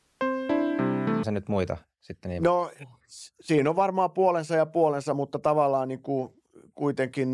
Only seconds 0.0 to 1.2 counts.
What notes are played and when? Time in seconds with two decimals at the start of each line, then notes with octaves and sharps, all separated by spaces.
0.21 C4 C5
0.49 D4 E4
0.79 C3 G3
1.07 E3 A3